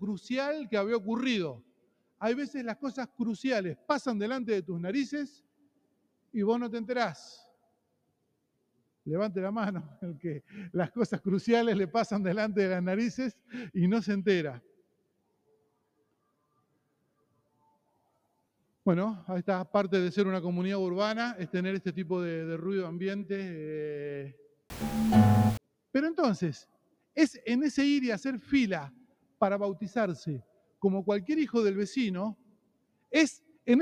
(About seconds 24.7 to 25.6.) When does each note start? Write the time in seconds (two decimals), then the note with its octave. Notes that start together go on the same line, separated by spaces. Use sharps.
24.81 D2
25.12 G#2 B2 A3 F#5